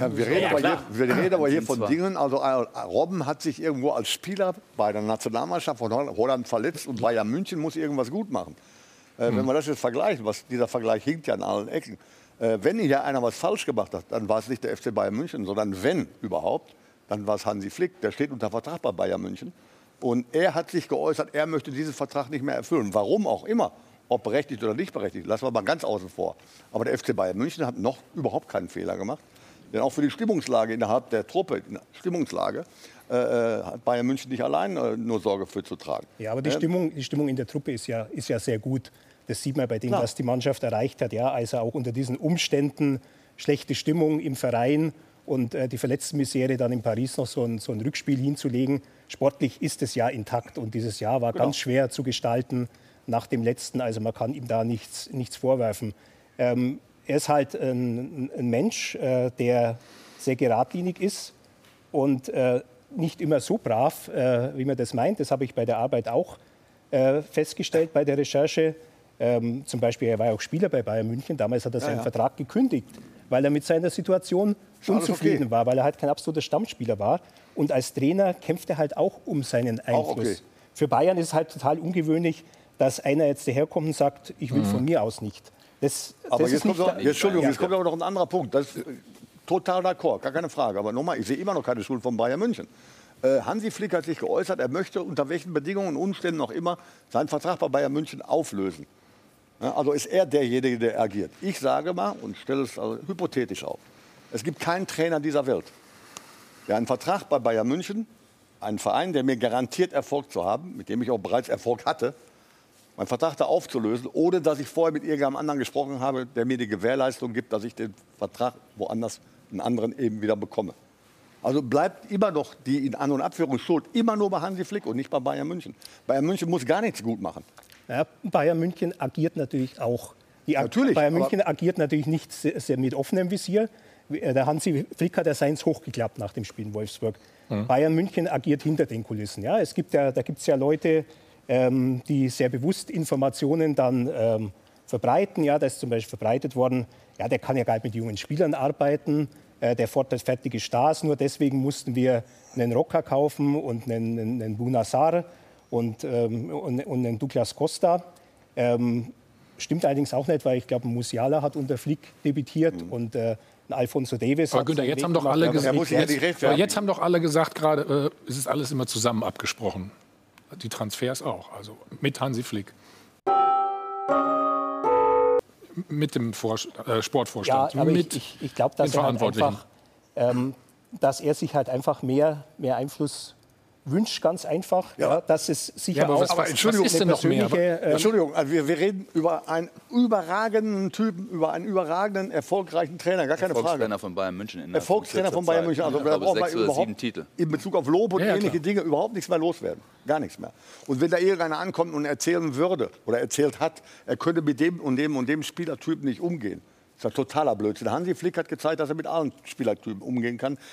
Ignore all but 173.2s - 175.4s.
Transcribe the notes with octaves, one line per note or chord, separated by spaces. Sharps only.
G4 E6
C#4 D#5
A4 B4